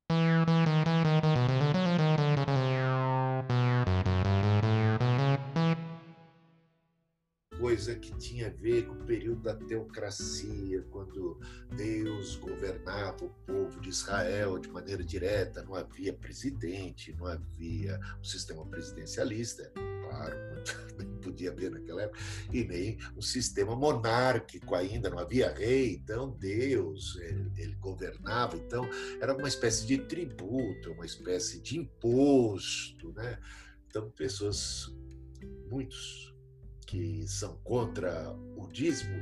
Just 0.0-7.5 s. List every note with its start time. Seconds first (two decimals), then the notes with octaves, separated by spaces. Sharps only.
0.10 E3
0.48 E3
0.66 D#3
0.86 E3
1.05 D#3
1.23 D#3
1.36 B2
1.49 C3
1.61 D3
1.74 F#3
1.86 F3
1.99 D#3
2.18 D3
2.37 C#3
2.48 C#3
2.56 C3
3.50 B2
3.87 F#2
4.06 F#2
4.25 G2
4.43 G#2
4.63 A2
5.00 B2
5.18 C#3
5.56 E3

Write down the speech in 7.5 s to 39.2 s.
coisa que tinha a ver com o período da teocracia, quando Deus governava o povo de Israel de maneira direta, não havia presidente, não havia um sistema presidencialista claro, nem podia haver naquela época, e nem um sistema monárquico ainda, não havia rei, então Deus, ele, ele governava, então era uma espécie de tributo, uma espécie de imposto, né? Então, pessoas, muitos que são contra o dízimo,